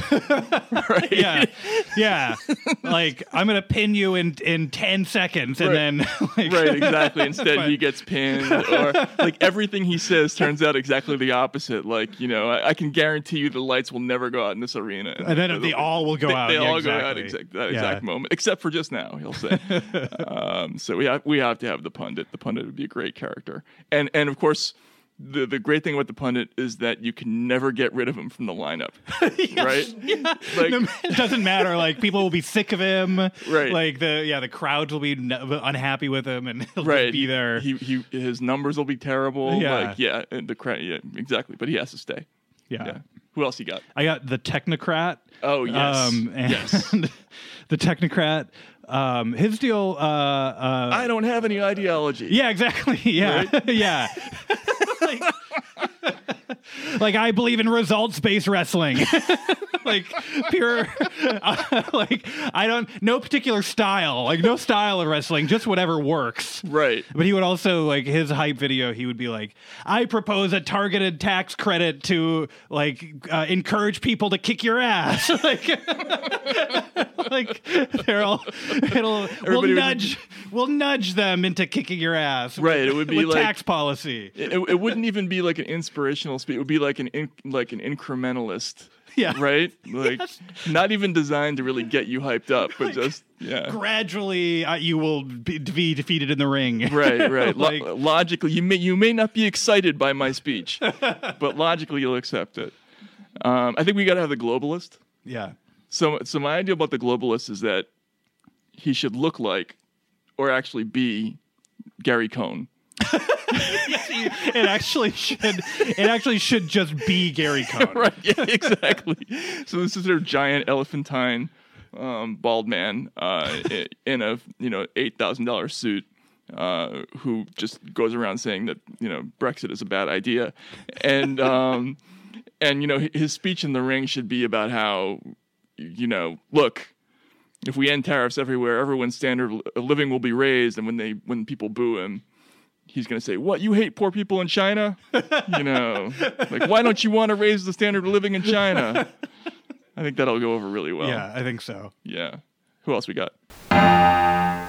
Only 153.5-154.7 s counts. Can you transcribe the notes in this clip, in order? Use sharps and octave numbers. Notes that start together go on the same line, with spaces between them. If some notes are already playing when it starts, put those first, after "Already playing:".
F2